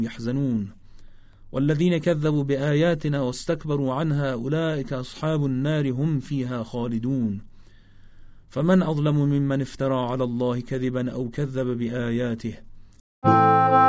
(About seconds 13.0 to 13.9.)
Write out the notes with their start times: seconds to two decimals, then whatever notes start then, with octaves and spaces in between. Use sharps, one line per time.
13.24 A2 E3 A3 C4 E4 A4
13.71 C4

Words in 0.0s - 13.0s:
يحزنون. والذين كذبوا بآياتنا واستكبروا عنها أولئك أصحاب النار هم فيها خالدون. فمن أظلم ممن افترى على الله كذبا أو كذب بآياته؟